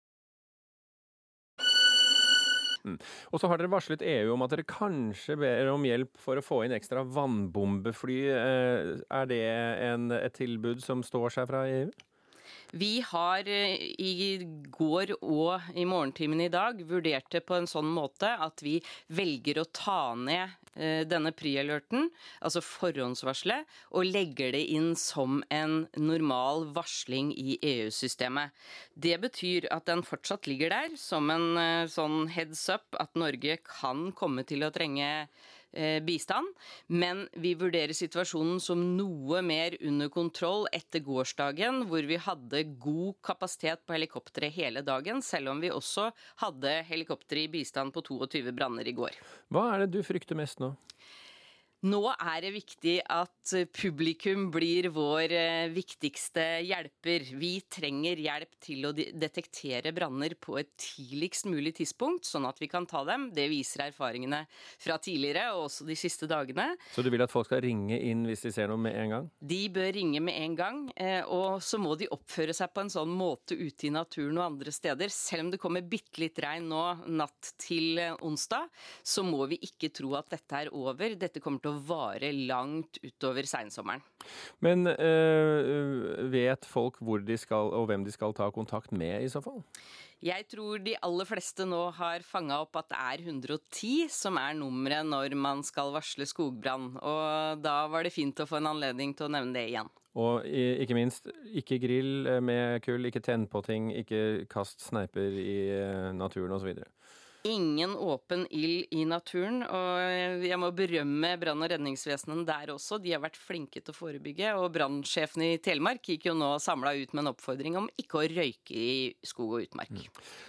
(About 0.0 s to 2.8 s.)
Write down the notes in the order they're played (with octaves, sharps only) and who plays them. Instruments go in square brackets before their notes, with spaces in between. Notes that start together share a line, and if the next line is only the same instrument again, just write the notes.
[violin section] F#6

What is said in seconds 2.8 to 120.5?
Mm. Og så har dere varslet EU om at dere kanskje ber om hjelp for å få inn ekstra vann håndbombefly, eh, er det en, et tilbud som står seg fra EU? Vi har eh, i går og i morgentimen i dag vurdert det på en sånn måte at vi velger å ta ned eh, denne pre-alerten, altså forhåndsvarselet, og legger det inn som en normal varsling i EU-systemet. Det betyr at den fortsatt ligger der som en sånn heads up at Norge kan komme til å trenge bistand. Men vi vurderer situasjonen som noe mer under kontroll etter gårsdagen, hvor vi hadde god kapasitet på helikoptre hele dagen, selv om vi også hadde helikoptre i bistand på 22 branner i går. Hva er det du frykter mest nå? Nå er det viktig at publikum blir vår eh, viktigste hjelper. Vi trenger hjelp til å detektere branner på et tidligst mulig tidspunkt, sånn at vi kan ta dem. Det viser erfaringene fra tidligere, og også de siste dagene. Så du vil at folk skal ringe inn hvis de ser noe med en gang? De bør ringe med en gang. Eh, og så må de oppføre seg på en sånn måte ute i naturen og andre steder. Selv om det kommer bitte litt regn nå natt til onsdag, så må vi ikke tro at dette er over. Dette kommer til å å vare langt utover seinsommeren. Men øh, vet folk hvor de skal og hvem de skal ta kontakt med i så fall? Jeg tror de aller fleste nå har fanga opp at det er 110 som er nummeret når man skal varsle skogbrann. Og da var det fint å få en anledning til å nevne det igjen. Og ikke minst, ikke grill med kull, ikke tenn på ting, ikke kast sneiper i eh, naturen osv ingen åpen ild i naturen. Og jeg må berømme brann- og redningsvesenet der også. De har vært flinke til å forebygge. Og brannsjefen i Telemark gikk jo nå samla ut med en oppfordring om ikke å røyke i skog og utmark. Mm.